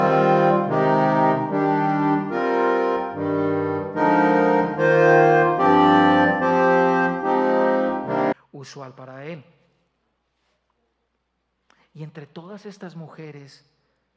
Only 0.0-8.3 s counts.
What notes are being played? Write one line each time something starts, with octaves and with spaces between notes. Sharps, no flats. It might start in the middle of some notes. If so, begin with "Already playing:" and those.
Already playing: D#3 G3 C4 F4
C3 D#3 G#3 D#4 G4
D#3 G3 D4 G4
G3 C4 F4 A#4
G2 D#3 G3
D3 F3 G#3 D#4 A#4
D#3 A#3 F4 C5
G2 F3 C4 G4 D5
F3 C4 G4 C5
F3 G#3 C4 D#4 G4
C3 D#3 G3 A#3 D4